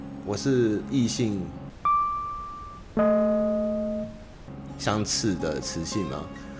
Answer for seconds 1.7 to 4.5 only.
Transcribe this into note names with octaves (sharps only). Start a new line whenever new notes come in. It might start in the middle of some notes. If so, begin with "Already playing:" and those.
D6
A3 D#5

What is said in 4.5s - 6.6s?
相斥的磁性吗？